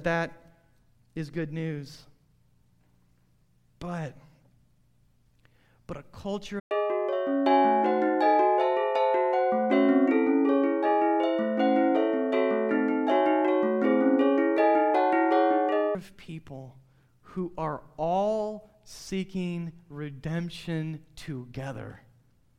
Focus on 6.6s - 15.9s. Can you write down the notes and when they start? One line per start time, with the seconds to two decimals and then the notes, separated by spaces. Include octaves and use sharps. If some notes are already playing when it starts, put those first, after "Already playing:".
6.71 G#4 D#5
6.90 F#4
7.09 C#5 E5
7.27 C#4
7.46 F#4 C#5 E5 G#5
7.64 A3
7.83 D#4 F#4 C5 F#5
8.02 D#4
8.21 A4 D#5 G#5
8.39 F#4
8.58 C5 E5 A5
8.77 G#4
8.95 C5 E5 A5
9.14 F#4
9.33 C5 F#5
9.52 A3
9.70 C#4 F#4 C#5 E5
9.89 C4
10.08 E4 A4
10.27 C#4
10.45 G#4 C#5
10.64 E4
10.83 G#4 D#5 G#5
11.02 E4
11.20 C5 E5
11.39 A3
11.57 C#4 E4 C5 F#5
11.76 E4
11.95 A4 C#5 E5
12.13 C4
12.32 F#4 A4 C#5 E5
12.51 A3
12.69 C4 D#4 A4
12.88 D#4
13.07 F#4 C#5 E5 G#5
13.26 D#4
13.45 F#4 C#5
13.63 A3
13.82 C4 E4 G#4 C5
14.01 C#4
14.19 G#4 C#5
14.38 E4
14.57 A4 D#5 G#5
14.75 D#4
14.94 F#4 C#5 F#5 A5
15.12 E4
15.31 G#4 C#5 F#5
15.51 D#4
15.69 G#4 D#5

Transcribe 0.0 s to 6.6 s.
that is good news. But, but a culture